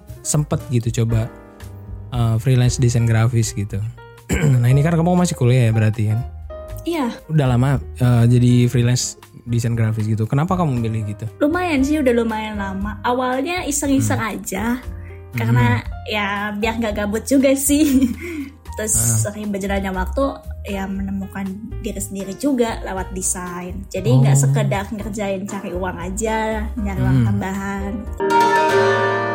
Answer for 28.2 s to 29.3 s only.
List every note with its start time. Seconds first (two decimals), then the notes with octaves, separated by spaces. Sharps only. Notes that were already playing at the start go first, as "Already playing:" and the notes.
Already playing: D#3 G3 A#3
28.30 A#4
28.40 A4
28.55 D#4
28.69 A2 G3 A#3 D4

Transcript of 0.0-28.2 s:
sempet gitu coba eh, freelance desain grafis gitu. nah ini kan kamu masih kuliah ya berarti kan? Iya, Udah lama eh, jadi freelance desain grafis gitu. Kenapa kamu milih gitu? lumayan sih udah lumayan lama awalnya iseng-iseng Hmm. aja karena ya biar nggak gabut juga sih terus Ah. sering berjalannya waktu ya menemukan diri sendiri juga lewat desain jadi nggak Oh. sekedar ngerjain cari uang aja nyari uang Hmm. tambahan